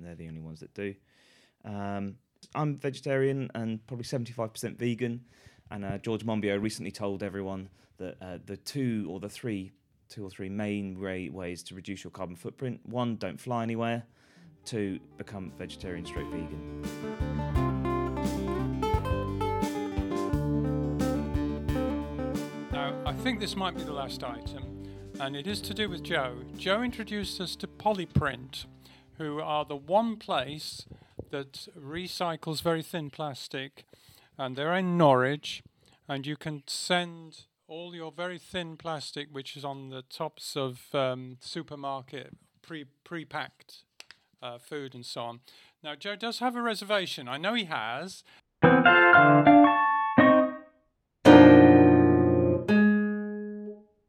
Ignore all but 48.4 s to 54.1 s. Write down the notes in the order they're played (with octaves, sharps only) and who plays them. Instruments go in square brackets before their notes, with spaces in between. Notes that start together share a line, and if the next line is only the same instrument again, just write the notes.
[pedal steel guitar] E3 B3 C4
F4 A4 C5 F5
D3 E3 F5 C6 F6
D4 F5
A5 C#6
C4 D#4 D#5 C#6
[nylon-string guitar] F#2 B2 F3 A#3 D4 D#4
G#3